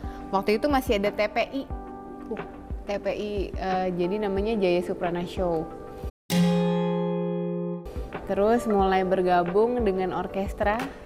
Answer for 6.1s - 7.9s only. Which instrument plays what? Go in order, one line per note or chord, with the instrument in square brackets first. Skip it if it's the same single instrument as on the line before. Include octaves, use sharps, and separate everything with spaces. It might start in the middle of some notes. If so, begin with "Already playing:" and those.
[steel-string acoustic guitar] F3 G#4